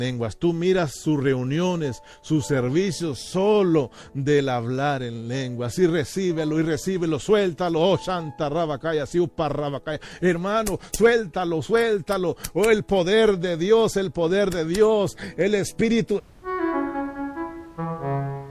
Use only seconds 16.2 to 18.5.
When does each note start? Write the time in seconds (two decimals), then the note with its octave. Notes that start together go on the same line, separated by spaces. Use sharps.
16.44 F#4
16.59 E4
16.73 C#4
16.94 C#4
17.15 C#4
17.36 E4
17.78 E3
17.99 C#3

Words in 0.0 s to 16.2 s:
lenguas. Tú miras sus reuniones, sus servicios solo del hablar en lenguas. Y recíbelo y recíbelo, suéltalo, oh Santa Rabacaya, Rabacaya. Hermano, suéltalo, suéltalo. Oh, el poder de Dios, el poder de Dios, el Espíritu.